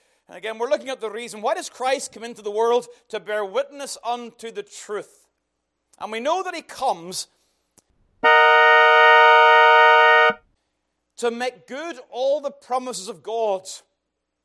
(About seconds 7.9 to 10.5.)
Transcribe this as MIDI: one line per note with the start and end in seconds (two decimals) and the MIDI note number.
8.24 10.29 70
8.24 10.29 75
8.24 10.29 78
8.24 10.29 82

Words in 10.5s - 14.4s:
to make good all the promises of God.